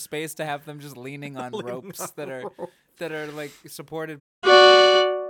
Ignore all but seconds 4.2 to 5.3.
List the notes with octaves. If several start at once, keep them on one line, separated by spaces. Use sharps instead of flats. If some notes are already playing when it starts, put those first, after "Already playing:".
F#4 D5